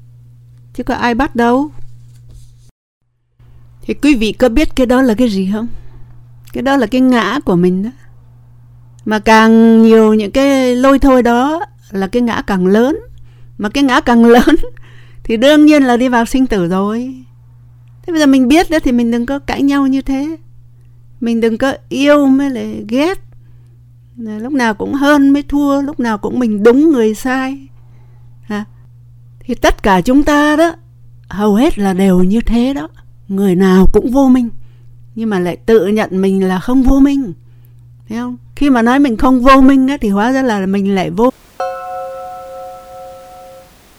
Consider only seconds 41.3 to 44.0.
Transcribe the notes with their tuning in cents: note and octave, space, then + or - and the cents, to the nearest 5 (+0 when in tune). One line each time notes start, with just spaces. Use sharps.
C5 +25 F#5 -15 E6 +0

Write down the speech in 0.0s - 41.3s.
Chứ có ai bắt đâu. Thì quý vị có biết cái đó là cái gì không? Cái đó là cái ngã của mình đó. Mà càng nhiều những cái lôi thôi đó là cái ngã càng lớn. Mà cái ngã càng lớn thì đương nhiên là đi vào sinh tử rồi. Thế bây giờ mình biết đó thì mình đừng có cãi nhau như thế. Mình đừng có yêu mới lại ghét. Lúc nào cũng hơn mới thua, lúc nào cũng mình đúng người sai. Thì tất cả chúng ta đó, hầu hết là đều như thế đó. Người nào cũng vô minh nhưng mà lại tự nhận mình là không vô minh. Thấy không? Khi mà nói mình không vô minh á, thì hóa ra là mình lại vô